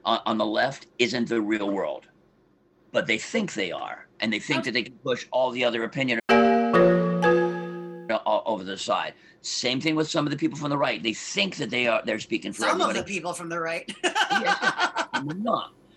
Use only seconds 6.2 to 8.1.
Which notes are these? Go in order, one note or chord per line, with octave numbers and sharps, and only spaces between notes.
A#3 G4 A#4 D5 F5 G#5
F3 F4 A4 B4 C#5
F4 B4 G#5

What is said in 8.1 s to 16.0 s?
o- over the side. Same thing with some of the people from the right. They think that they are they're speaking for Some of the people from the right. Yeah, not.